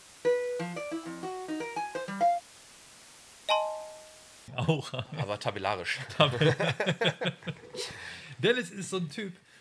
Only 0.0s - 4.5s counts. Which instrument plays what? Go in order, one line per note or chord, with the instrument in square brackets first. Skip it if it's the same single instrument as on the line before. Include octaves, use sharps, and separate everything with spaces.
[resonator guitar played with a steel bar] B4
F3
D5
E4
F2
F#4
D#4
A#4
G#5
C5
G3
F5
[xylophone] D#5 G#5 A5 C6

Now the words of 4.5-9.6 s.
Auch. Aber tabellarisch. Dennis ist so ein Typ.